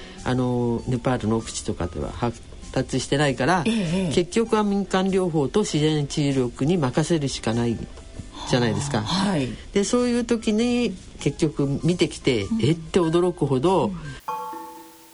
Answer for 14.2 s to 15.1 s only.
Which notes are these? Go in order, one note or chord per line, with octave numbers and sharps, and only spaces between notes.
B4 A5 C#6
E4
E4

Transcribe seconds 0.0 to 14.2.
あのネパールの奥地とかでは発達してないから、ええ結局は民間療法と自然治癒力に任せるしかないじゃないですか。はい。でそういう時に結局見てきて、えって驚くほど、